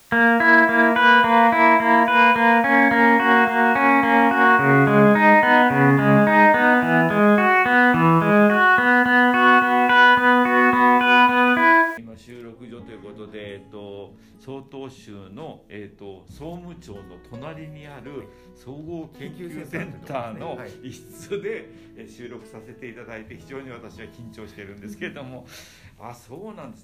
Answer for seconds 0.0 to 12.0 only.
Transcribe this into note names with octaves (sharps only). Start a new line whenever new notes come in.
A#3
E4
A#3
B4
A#3
E4
A#3
B4
A#3
C#4
A#3
F#4
A#3
C#4
A#3
F#4
C#3
G#3
D#4
B3
C#3
G#3
D#4
B3
E3
G#3
F#4
B3
E3
G#3
F#4
B3
B3
F#4
B3
B4
B3
F#4
B3
B4
B3
E4